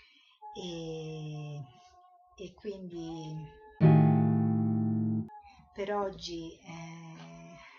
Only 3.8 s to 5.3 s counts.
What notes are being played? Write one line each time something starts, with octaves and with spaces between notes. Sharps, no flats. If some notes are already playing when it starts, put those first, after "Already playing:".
A2 D#3 F#4 G4 F5 G#5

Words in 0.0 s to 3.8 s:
E, e quindi